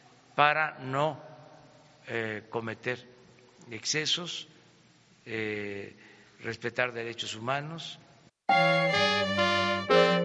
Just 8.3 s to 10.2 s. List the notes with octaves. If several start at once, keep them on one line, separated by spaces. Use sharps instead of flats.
E3 C#5 F5 G5 C7
G2 G#4 D5
F4
F3 C4 G#4 A#4 C5 D5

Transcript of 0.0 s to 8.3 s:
para no eh, cometer excesos, eh, respetar derechos humanos,